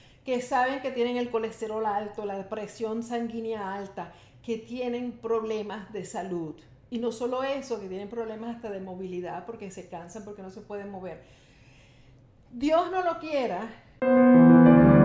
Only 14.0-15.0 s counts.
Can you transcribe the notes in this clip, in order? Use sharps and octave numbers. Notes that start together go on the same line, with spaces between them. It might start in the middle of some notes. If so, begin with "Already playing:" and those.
B3 C5
B3
E3
E3
D2 D5
G3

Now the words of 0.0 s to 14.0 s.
que saben que tienen el colesterol alto, la presión sanguínea alta, que tienen problemas de salud. Y no solo eso, que tienen problemas hasta de movilidad porque se cansan, porque no se pueden mover. Dios no lo quiera,